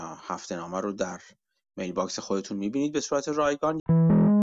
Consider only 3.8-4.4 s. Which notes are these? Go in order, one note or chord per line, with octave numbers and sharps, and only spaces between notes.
E3
G#3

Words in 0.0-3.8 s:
هفته نامه رو در mailbox خودتون می‌بینید به صورت رایگان.